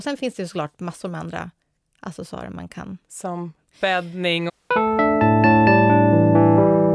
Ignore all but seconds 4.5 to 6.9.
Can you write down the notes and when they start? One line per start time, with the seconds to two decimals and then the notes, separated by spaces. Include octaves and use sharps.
4.71 B4
4.76 A3 A4
4.99 D4 E5
5.21 A2 A5
5.44 A2 A5
5.67 G3 A5
5.89 D4
6.12 E3
6.35 E3
6.58 G3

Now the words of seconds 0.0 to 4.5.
sen finns det ju såklart massor med andra accessoarer man kan Som bäddning